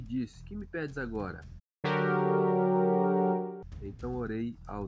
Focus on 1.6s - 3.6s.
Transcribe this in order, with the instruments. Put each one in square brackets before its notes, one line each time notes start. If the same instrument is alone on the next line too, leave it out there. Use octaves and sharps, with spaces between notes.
[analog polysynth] D3 F#3 F#4 G4 A#4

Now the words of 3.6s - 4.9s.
Então orei ao